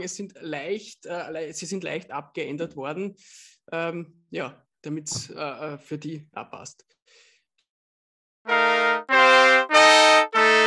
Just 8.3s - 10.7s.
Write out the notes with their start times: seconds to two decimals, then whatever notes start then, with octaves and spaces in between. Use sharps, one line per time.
8.47 A3 D#4 A#4 F5
9.09 C4 G4 C5 F5
9.71 D#4 A4 D#5 G5
10.34 A3 D#4 A4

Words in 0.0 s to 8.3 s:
Es sind leicht, äh, sie sind leicht abgeändert worden. Ähm, ja, damit es äh, äh, für die abpasst